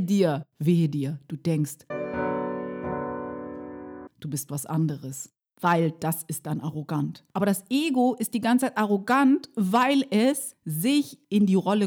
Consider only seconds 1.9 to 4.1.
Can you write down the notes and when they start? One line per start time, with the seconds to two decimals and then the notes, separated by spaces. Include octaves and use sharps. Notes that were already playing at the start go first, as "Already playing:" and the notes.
Already playing: D3 F#3 B3 D4 D5
2.13 D3 F#3 B3 D4
2.83 D3 F#3 B3 D4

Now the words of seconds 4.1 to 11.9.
du bist was anderes. Weil das ist dann arrogant. Aber das Ego ist die ganze Zeit arrogant, weil es sich in die Rolle